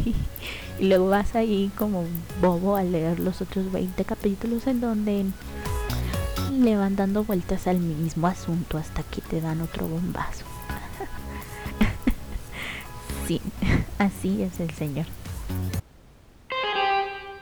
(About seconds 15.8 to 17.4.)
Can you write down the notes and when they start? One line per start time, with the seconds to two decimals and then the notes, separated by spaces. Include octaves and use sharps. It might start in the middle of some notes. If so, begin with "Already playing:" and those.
16.52 C5
16.64 G#4
16.75 G4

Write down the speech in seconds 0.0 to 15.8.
y, luego vas ahí como bobo a leer los otros 20 capítulos en donde le van dando vueltas al mismo asunto hasta que te dan otro bombazo. sí, así es el señor.